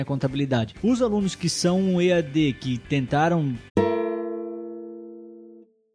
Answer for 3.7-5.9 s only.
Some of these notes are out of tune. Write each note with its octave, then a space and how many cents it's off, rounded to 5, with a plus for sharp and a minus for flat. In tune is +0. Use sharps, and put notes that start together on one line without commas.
A3 +10 F4 -45 A#4 +25